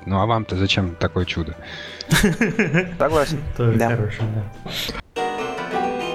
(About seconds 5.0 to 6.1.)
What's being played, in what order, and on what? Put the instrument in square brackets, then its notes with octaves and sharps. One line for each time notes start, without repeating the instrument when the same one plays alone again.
[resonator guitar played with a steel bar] D#3 G#3 B3 [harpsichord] D4 F#4 A#4
[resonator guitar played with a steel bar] C3 D5 [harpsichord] A3 C4
[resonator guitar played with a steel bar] F3 B3 D5
[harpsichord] B1 F2 F#4 [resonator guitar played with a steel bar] G#3 G4 G5
[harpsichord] B2
E3 D#4 F4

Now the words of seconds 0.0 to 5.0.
Ну, а вам-то зачем такое чудо? Согласен. Да. Хороший, да.